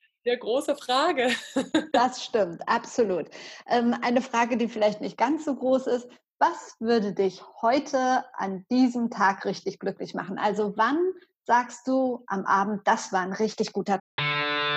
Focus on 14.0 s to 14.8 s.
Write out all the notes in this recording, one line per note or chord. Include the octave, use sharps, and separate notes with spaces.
D3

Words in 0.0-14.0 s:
sehr große Frage. Das stimmt, absolut. Ähm, eine Frage, die vielleicht nicht ganz so groß ist. Was würde dich heute an diesem Tag richtig glücklich machen? Also wann sagst du am Abend, das war ein richtig guter